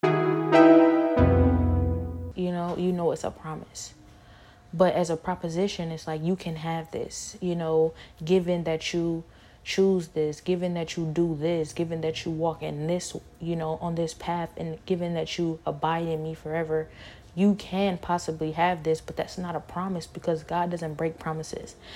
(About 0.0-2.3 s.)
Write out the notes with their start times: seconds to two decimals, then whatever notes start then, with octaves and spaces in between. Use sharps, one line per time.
0.03 D#3 E4 F#4 G#4
0.52 D#4 E4 B4 E5 G5
1.16 C2 F2 B3